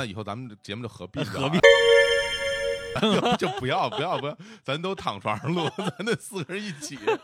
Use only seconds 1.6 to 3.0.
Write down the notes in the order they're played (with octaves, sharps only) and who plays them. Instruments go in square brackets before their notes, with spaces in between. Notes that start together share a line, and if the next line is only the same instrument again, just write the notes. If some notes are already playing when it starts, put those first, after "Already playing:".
[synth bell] A#4 C#5 A6 C7 G7